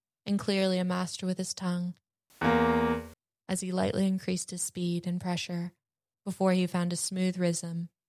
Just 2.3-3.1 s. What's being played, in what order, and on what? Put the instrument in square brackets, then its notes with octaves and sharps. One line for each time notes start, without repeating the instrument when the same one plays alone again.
[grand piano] E2 A#3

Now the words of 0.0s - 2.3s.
and clearly a master with his tongue